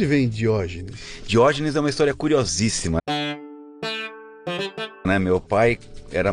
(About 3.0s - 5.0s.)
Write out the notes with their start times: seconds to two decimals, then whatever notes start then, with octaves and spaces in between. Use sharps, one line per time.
3.08 D3
3.83 A3
4.47 F3
4.59 G3
4.78 A3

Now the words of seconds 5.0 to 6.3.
né? Meu pai era